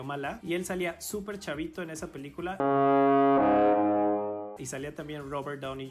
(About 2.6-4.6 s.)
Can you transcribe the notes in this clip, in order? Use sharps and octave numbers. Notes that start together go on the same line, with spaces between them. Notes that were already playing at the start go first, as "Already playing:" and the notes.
Already playing: C#3
G#2
G#2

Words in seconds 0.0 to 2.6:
mala. Y él salía súper chavito en esa película